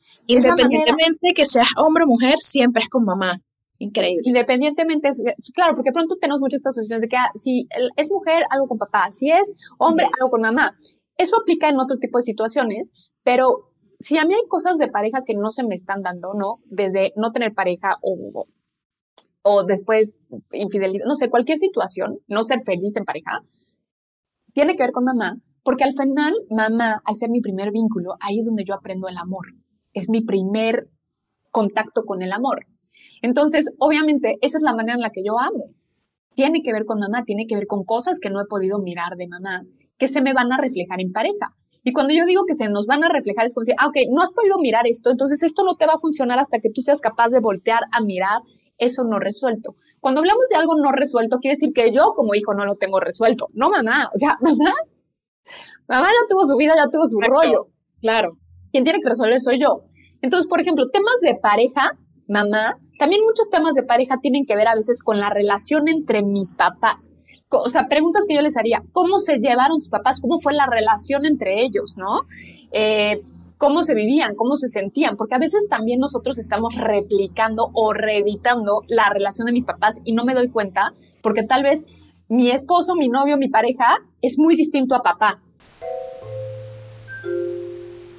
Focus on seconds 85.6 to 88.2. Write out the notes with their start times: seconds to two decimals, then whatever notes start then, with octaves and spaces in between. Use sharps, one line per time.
85.82 B4 C5 E5 F#5
86.22 A2 C5
87.08 G6
87.23 F4 G4 C5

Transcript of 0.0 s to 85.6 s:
Independientemente de que seas hombre o mujer, siempre es con mamá. Increíble. Independientemente, claro, porque pronto tenemos muchas estas situaciones de que ah, si es mujer, algo con papá, si es hombre, algo con mamá. Eso aplica en otro tipo de situaciones, pero si a mí hay cosas de pareja que no se me están dando, ¿no? Desde no tener pareja o o después infidelidad, no sé, cualquier situación, no ser feliz en pareja, tiene que ver con mamá, porque al final mamá, al ser mi primer vínculo, ahí es donde yo aprendo el amor. Es mi primer contacto con el amor. Entonces, obviamente, esa es la manera en la que yo amo. Tiene que ver con mamá, tiene que ver con cosas que no he podido mirar de mamá, que se me van a reflejar en pareja. Y cuando yo digo que se nos van a reflejar, es como decir, ah, ok, no has podido mirar esto, entonces esto no te va a funcionar hasta que tú seas capaz de voltear a mirar eso no resuelto. Cuando hablamos de algo no resuelto, quiere decir que yo como hijo no lo tengo resuelto. No, mamá. O sea, mamá, mamá ya tuvo su vida, ya tuvo su rollo. Claro. Quien tiene que resolver soy yo. Entonces, por ejemplo, temas de pareja, mamá, también muchos temas de pareja tienen que ver a veces con la relación entre mis papás o sea, preguntas que yo les haría, ¿cómo se llevaron sus papás? ¿Cómo fue la relación entre ellos, no? Eh, ¿Cómo se vivían? ¿Cómo se sentían? Porque a veces también nosotros estamos replicando o reeditando la relación de mis papás y no me doy cuenta, porque tal vez mi esposo, mi novio, mi pareja es muy distinto a papá,